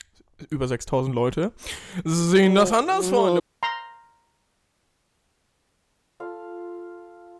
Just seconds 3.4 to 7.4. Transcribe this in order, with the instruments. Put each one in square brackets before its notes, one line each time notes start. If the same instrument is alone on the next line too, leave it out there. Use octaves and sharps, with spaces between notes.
[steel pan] A#5 C6
[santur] F4 A4 F5